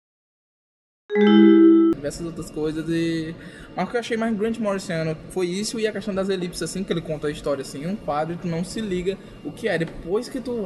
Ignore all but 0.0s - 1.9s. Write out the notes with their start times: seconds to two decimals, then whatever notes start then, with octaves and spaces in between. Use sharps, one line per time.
1.10 G#4
1.15 G#3
1.21 G4
1.27 E4